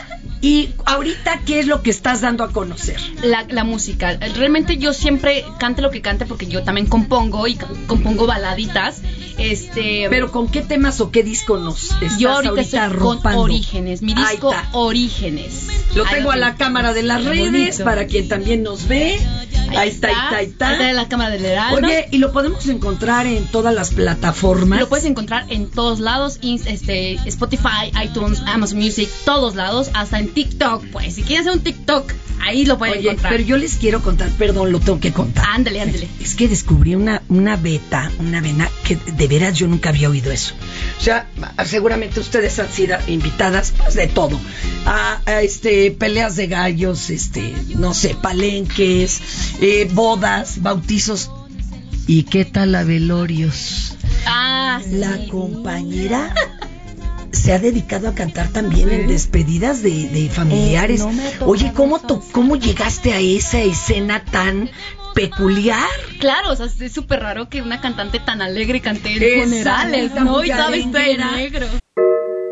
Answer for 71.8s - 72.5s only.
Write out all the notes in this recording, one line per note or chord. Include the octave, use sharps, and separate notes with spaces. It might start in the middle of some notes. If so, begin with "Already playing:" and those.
F#4 A#4 D#5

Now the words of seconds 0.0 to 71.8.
Y ahorita, ¿qué es lo que estás dando a conocer? La, la música. Realmente yo siempre cante lo que cante porque yo también compongo y compongo baladitas. Este, Pero ¿con qué temas o qué disco nos estás yo ahorita, ahorita, estoy con Orígenes, mi disco está. Orígenes. Lo Ahí tengo a la cámara de las redes bonito. para quien también nos ve. Ahí está, ahí está, ahí está. Ahí está la cámara del Heraldo. Oye, y lo podemos encontrar en todas las plataformas. Lo puedes encontrar en todos lados, este, Spotify, iTunes, Amazon Music, todos lados, hasta en TikTok, pues. Si quieres hacer un TikTok, ahí lo pueden Oye, encontrar. pero yo les quiero contar, perdón, lo tengo que contar. Ándale, ándale. Es que descubrí una, una beta, una vena, que de veras yo nunca había oído eso. O sea, seguramente ustedes han sido invitadas pues, de todo. A, a, este peleas de gallos, este, no sé, palenques, eh, bodas, bautizos. ¿Y qué tal a velorios? Ah, La compañera se ha dedicado a cantar también en despedidas de, de familiares. Eh, no Oye, ¿cómo, to- ¿cómo llegaste a esa escena tan peculiar? Claro, o sea, es súper raro que una cantante tan alegre cante en funerales, ¿no? Y toda de negro.